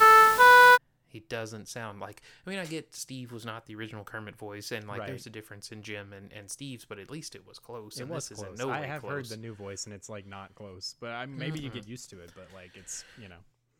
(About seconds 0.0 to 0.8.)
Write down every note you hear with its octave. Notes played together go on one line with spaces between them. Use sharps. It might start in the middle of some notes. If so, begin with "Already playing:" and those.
Already playing: A4
B4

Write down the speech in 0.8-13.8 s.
he doesn't sound like i mean i get steve was not the original kermit voice and like Right. there's a difference in jim and, and steve's but at least it was close It and was this is close. no I way have heard the new voice and it's like not close, but I, maybe you get used to it. But like it's you know,